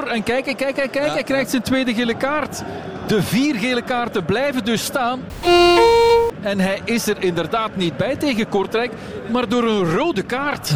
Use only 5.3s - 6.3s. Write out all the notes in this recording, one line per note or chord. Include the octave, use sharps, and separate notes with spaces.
F4
A#4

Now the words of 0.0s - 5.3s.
En kijk, kijk, kijk, kijk. Ja. Hij krijgt zijn tweede gele kaart. De vier gele kaarten blijven dus staan.